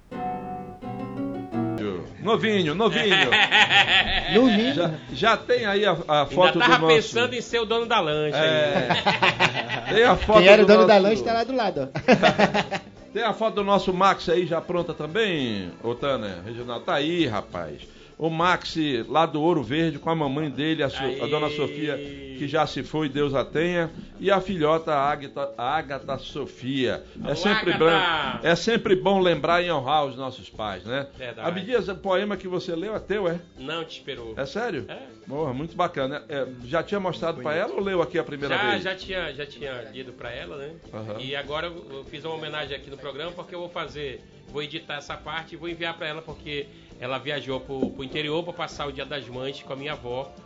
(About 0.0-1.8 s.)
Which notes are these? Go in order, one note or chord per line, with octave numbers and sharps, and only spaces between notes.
G2 D3 F#3 B3 C4
B2 G3 B3 C4
C4
C#4
F#4
A#2 F#3 A#3 E4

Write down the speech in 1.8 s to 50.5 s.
Joe. Novinho, novinho. No ninho. Já, já tem aí a, a foto Ainda tava do nosso... pensando em ser o dono da lancha. É. Tem a foto Quem era o do dono da nosso- lanche tá lá do lado. ó. Tem a foto do nosso Max aí já pronta também, ô Tânia, Reginaldo. Tá aí, rapaz. O Max lá do Ouro Verde com a mamãe dele, a, So- a dona. Sofia, que já se foi, Deus a tenha, e a filhota Agatha, a Agatha Sofia. É sempre, bom, é sempre bom lembrar e honrar os nossos pais, né? Verdade. Abdias, o poema que você leu é teu, é? Não te esperou. É sério? É. Porra, muito bacana. É, já tinha mostrado pra ela ou leu aqui a primeira Já, vez? já tinha, já tinha lido pra ela, né? Aham. E agora eu fiz uma homenagem aqui no programa porque eu vou fazer, vou editar essa parte e vou enviar pra ela porque ela viajou pro, pro interior pra passar o Dia das Mães com a minha avó,